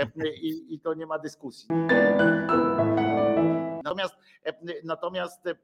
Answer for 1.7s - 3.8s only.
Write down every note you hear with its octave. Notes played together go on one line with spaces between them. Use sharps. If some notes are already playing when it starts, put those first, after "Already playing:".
Already playing: E3
B3 D4 A6
E3 F#6
B3 E4 E6
A2 E5
F#5
A3 D4
D5
E3 E5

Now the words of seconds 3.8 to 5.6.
Natomiast natomiast